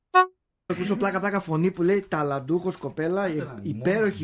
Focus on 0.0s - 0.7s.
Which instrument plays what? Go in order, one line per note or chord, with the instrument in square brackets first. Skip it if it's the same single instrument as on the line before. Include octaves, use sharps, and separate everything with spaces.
[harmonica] F#4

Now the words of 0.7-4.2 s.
ακούσω πλάκα πλάκα φωνή που λέει Ταλαντούχος κοπέλα, η- υπέροχη